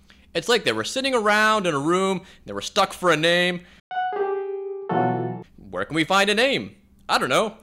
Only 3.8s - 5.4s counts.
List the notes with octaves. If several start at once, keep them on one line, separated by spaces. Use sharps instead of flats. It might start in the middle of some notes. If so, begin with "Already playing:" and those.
F#5
G4 G#4
B2 E3 F#3 F4 F#4 A4